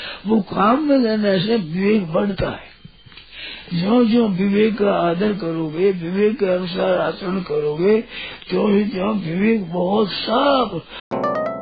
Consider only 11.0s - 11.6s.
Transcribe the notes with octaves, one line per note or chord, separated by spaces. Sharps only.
C#2 B2 F#3 A3 C4
D5
D#5
E5